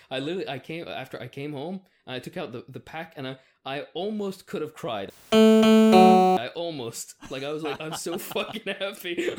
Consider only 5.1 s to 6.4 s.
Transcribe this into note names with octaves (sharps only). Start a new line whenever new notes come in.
A3
A3
F#3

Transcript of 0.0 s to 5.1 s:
I literally, I came after I came home and I took out the, the pack and I, I almost could have cried.